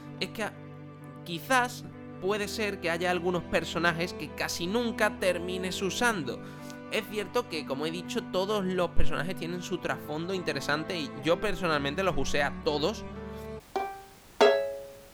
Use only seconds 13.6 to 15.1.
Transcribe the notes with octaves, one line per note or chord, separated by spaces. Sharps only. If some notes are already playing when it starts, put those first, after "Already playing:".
G4
G#4 C#5 E5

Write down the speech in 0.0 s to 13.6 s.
es que quizás puede ser que haya algunos personajes que casi nunca termines usando. Es cierto que, como he dicho, todos los personajes tienen su trasfondo interesante y yo personalmente los usé a todos,